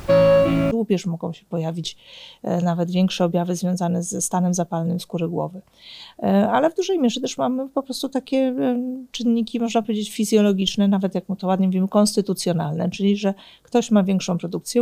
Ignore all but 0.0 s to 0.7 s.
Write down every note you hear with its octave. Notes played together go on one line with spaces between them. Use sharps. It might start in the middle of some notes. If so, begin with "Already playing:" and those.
A2 E3 C#4 E4 C#5
A2 E3 C#4 E4